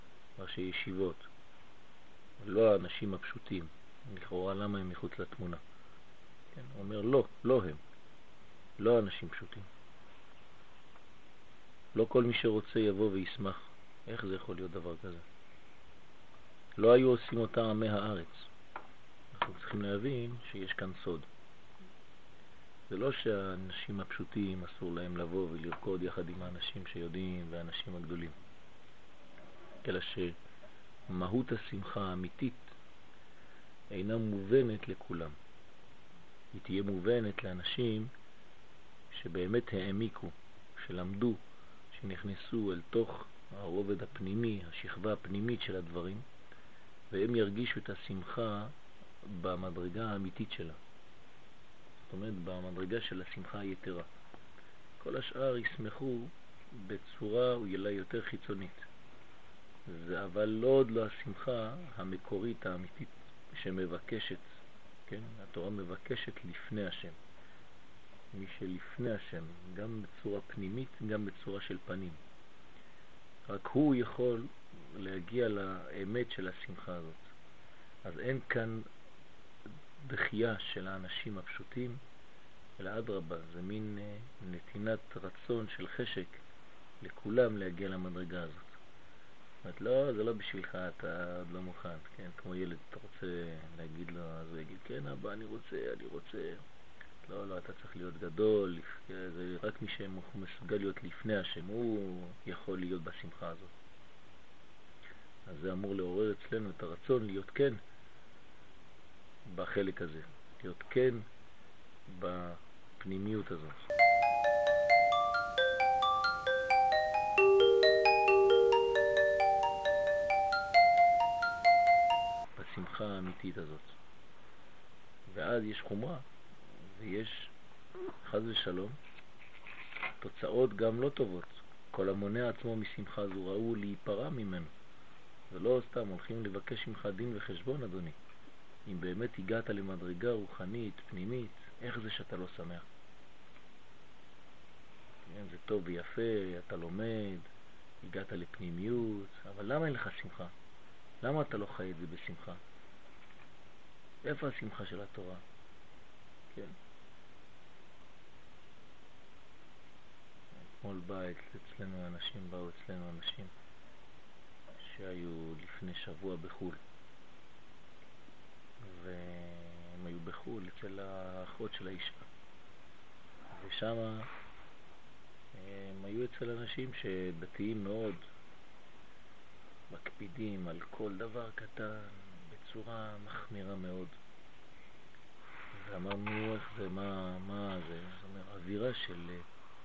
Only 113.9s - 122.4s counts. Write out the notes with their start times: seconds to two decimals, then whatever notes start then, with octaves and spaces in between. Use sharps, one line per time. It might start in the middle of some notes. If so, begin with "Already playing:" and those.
Already playing: D5
113.99 F5
114.22 G#5
114.44 D5
114.67 D5
114.90 F5
115.12 D6
115.34 F6
115.58 C5
115.80 G5
116.02 D6
116.24 F6
116.47 C5
116.70 G5
116.92 D#5
117.14 G#5
117.38 G4
117.60 A#4
117.83 D#5
118.05 G#5
118.28 G4
118.50 A#4
118.72 A#5
118.95 D5
119.17 D5
119.40 G5
119.63 A#5
119.85 D5
120.07 D5
120.30 G5
120.52 F6
120.74 F5
120.98 F5
121.20 A#5
121.42 F6
121.65 F5
121.87 F5
122.10 A#5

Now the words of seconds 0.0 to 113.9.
ראשי ישיבות, לא האנשים הפשוטים, לכאורה למה הם מחוץ לתמונה. כן, הוא אומר לא, לא הם, לא אנשים פשוטים. לא כל מי שרוצה יבוא וישמח. איך זה יכול להיות דבר כזה? לא היו עושים אותה עמי הארץ. אנחנו צריכים להבין שיש כאן סוד. זה לא שהאנשים הפשוטים אסור להם לבוא ולרקוד יחד עם האנשים שיודעים והאנשים הגדולים, אלא שמהות השמחה האמיתית אינה מובנת לכולם. היא תהיה מובנת לאנשים שבאמת העמיקו, שלמדו, שנכנסו אל תוך הרובד הפנימי, השכבה הפנימית של הדברים, והם ירגישו את השמחה במדרגה האמיתית שלה. זאת אומרת, במדרגה של השמחה היתרה. כל השאר ישמחו בצורה אולי יותר חיצונית. זה אבל לא עוד לא השמחה המקורית האמיתית שמבקשת, כן? התורה מבקשת לפני השם. מי שלפני השם, גם בצורה פנימית, גם בצורה של פנים. רק הוא יכול להגיע לאמת של השמחה הזאת. אז אין כאן דחייה של האנשים הפשוטים אלא אדרבה, זה מין אה, נתינת רצון של חשק לכולם להגיע למדרגה הזאת. זאת אומרת, לא, זה לא בשבילך, אתה עוד לא מוכן, כן? כמו ילד, אתה רוצה להגיד לו, אז הוא יגיד, כן, אבא, אני רוצה, אני רוצה. לא, לא, אתה צריך להיות גדול, זה רק מי שמסוגל להיות לפני השם, הוא יכול להיות בשמחה הזאת. אז זה אמור לעורר אצלנו את הרצון להיות כן בחלק הזה, להיות כן בפנימיות הזאת,